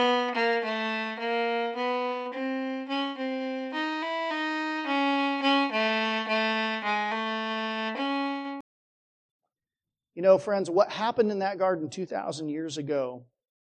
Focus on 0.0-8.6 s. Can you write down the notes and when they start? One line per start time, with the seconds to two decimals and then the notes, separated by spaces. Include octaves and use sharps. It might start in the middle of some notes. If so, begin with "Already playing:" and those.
Already playing: B3
0.35 A#3
0.64 A3
1.19 A#3
1.76 B3
2.33 C4
2.88 C#4
3.17 C4
3.74 D#4
4.02 E4
4.31 D#4
4.87 C#4
5.42 C#4
5.72 A3
6.28 A3
6.84 G#3
7.12 A3
7.97 C#4